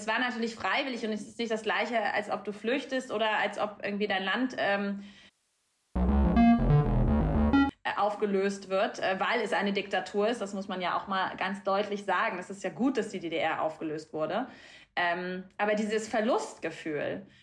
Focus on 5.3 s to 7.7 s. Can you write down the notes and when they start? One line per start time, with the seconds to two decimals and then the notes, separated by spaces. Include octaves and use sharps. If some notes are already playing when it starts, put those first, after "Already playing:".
5.96 B1
6.08 C#2
6.24 A#1
6.36 A#3
6.59 F1
6.70 D3
6.85 E1
7.07 D2
7.20 G#1
7.35 D2
7.53 C#4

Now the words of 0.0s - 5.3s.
Es war natürlich freiwillig und es ist nicht das Gleiche, als ob du flüchtest oder als ob irgendwie dein Land ähm,